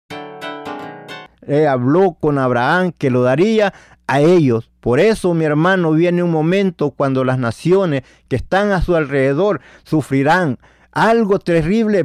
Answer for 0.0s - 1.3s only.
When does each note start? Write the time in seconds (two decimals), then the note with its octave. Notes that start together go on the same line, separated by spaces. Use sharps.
0.10 D3 F#3 E4 A4 G5
0.41 D3 E4 B4 E5 F#5 G5
0.65 F#3 G#3 A#3 C4 D4
0.79 B2 D#3
1.08 C5 C#5 F#5 A5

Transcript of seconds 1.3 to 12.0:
eh, habló con Abraham que lo daría a ellos. Por eso, mi hermano, viene un momento cuando las naciones que están a su alrededor sufrirán algo terrible.